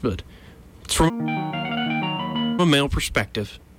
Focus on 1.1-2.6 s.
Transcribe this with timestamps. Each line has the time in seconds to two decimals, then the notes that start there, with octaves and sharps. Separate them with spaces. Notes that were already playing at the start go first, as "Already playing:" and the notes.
Already playing: A#3
1.20 D#3
1.28 G5
1.37 F#3
1.53 D#2 F5
1.65 F#5
1.69 A#3 F5
1.77 F#5
1.86 D#3 G5
2.02 F#3 A#5
2.19 D#2 B5
2.35 A#3 B5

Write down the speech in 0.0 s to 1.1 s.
but it's from